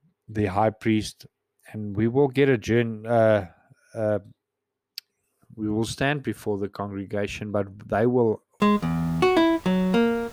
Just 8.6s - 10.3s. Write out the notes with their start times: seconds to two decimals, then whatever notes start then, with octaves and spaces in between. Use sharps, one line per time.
8.62 G#3
8.82 E2
9.22 F#4
9.37 E4
9.66 F#3
9.94 A#3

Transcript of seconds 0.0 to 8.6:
the high priest, and we will get a journey. Uh, uh, we will stand before the congregation, but they will